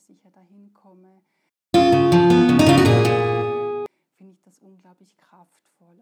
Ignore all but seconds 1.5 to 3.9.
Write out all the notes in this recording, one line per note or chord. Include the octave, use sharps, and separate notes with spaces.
C#3 F4
C#3
F3
B3
C#3
D#4
C#3 F4
F#4
A#2 G#4
A#2